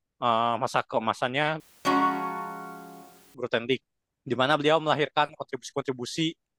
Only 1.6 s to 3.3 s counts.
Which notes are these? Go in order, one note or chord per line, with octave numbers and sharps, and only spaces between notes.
F3 G#3 C#4 F#4 A#5